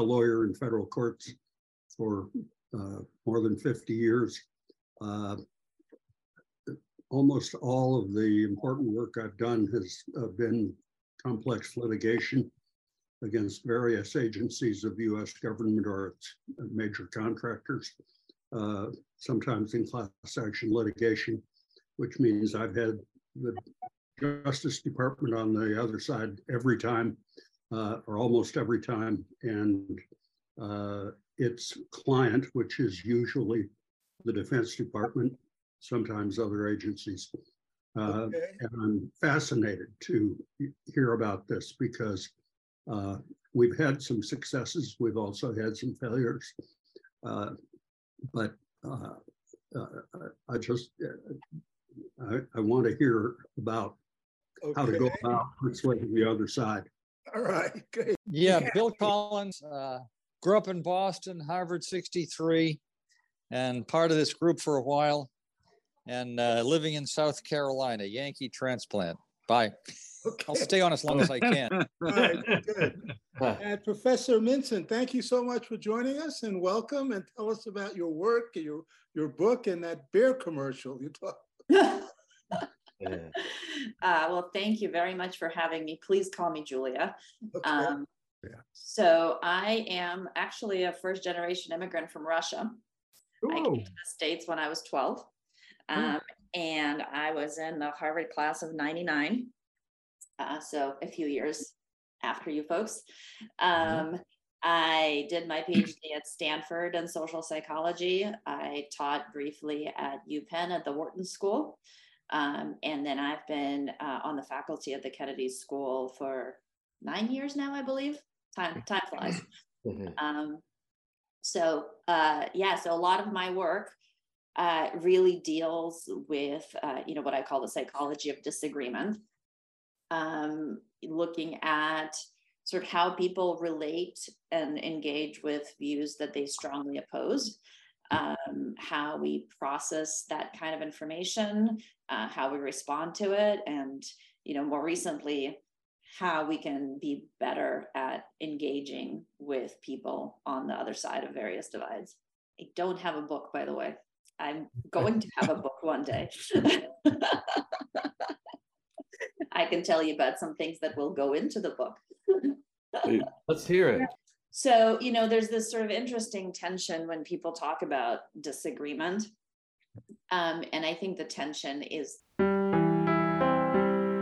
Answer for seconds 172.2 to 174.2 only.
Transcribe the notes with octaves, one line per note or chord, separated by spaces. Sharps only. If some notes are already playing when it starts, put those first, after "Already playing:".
G3
E3
E4
C4
G3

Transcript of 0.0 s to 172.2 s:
lawyer in federal courts for uh, more than 50 years. Uh, almost all of the important work I've done has uh, been complex litigation against various agencies of US government or its major contractors, uh, sometimes in class action litigation, which means I've had the Justice Department on the other side every time, uh, or almost every time, and uh, its client, which is usually the Defense Department, sometimes other agencies. Uh, okay. And I'm fascinated to hear about this because uh, we've had some successes, we've also had some failures, uh, but uh, I just I, I want to hear about okay. how to go about persuading the other side. All right, good. Yeah, yeah. Bill Collins uh, grew up in Boston, Harvard 63, and part of this group for a while, and uh, living in South Carolina, Yankee transplant. Bye. Okay. I'll stay on as long as I can. All right, good. And Professor Minson, thank you so much for joining us and welcome and tell us about your work, your your book, and that beer commercial you talked. uh, well, thank you very much for having me. Please call me Julia. Okay. Um, yeah. So I am actually a first generation immigrant from Russia. Ooh. I came to the States when I was 12. Um, And I was in the Harvard class of 99. Uh, so a few years after you folks. Um, mm-hmm. I did my PhD at Stanford in social psychology. I taught briefly at UPenn at the Wharton School. Um, and then I've been uh, on the faculty at the Kennedy School for nine years now, I believe. Time, time flies. Mm-hmm. Um, so, uh, yeah, so a lot of my work uh, really deals with, uh, you know, what I call the psychology of disagreement, um, looking at sort of how people relate and engage with views that they strongly oppose, um, how we process that kind of information, uh, how we respond to it, and you know more recently how we can be better at engaging with people on the other side of various divides. I don't have a book, by the way. I'm going to have a book one day. I can tell you about some things that will go into the book. Let's hear it. So, you know, there's this sort of interesting tension when people talk about disagreement. Um, and I think the tension is